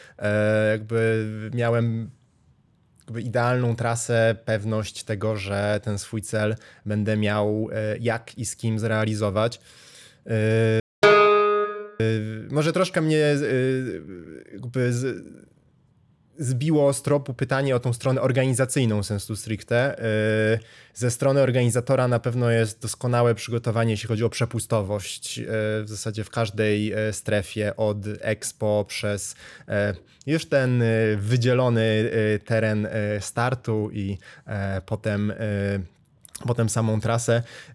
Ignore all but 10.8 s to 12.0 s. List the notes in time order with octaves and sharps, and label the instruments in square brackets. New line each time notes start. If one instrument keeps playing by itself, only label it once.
[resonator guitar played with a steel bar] G#3